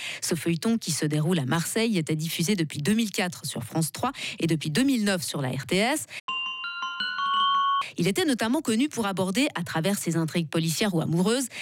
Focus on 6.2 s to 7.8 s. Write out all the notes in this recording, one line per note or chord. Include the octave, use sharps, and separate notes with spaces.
C6 F7
C6
F6
C6
F#6 F#7
C#6
G7
F#7
C#6 G7
C#6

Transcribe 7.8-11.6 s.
Il était notamment connu pour aborder, à travers ses intrigues policières ou amoureuse,